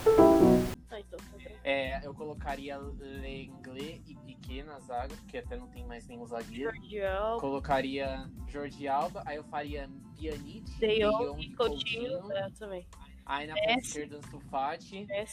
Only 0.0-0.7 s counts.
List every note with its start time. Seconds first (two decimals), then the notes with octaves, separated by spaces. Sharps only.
0.06 A4
0.18 C#2 E4 G4
0.40 B2 F#3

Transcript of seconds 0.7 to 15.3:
Ah, então, tá bem. É, eu colocaria Lenglet e Piquet na zaga, porque até não tem mais nenhum zagueiro. Jordi Alba, Colocaria Jordi Alba, aí eu faria Pjanic, De Jong Jong e Coutinho. É, também. Aí na ponta esquerda, Ansu Fati.